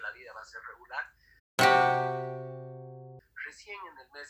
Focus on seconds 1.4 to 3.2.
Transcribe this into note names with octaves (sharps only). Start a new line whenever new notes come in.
C3 F#4 G4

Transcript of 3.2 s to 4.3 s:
recién en el mes